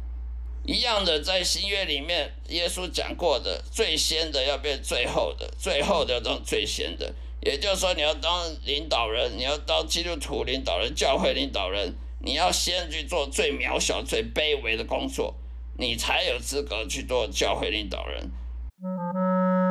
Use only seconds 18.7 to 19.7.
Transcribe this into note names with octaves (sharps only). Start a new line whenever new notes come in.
F#3
F3
F#3